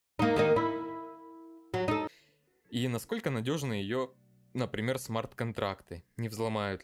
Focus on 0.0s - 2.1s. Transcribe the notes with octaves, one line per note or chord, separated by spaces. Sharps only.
A#3 D#4
D#3 A#3 D#4
E4
F#3
D#4 A4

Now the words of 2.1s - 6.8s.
и насколько надежны ее, например, смарт-контракты, не взломают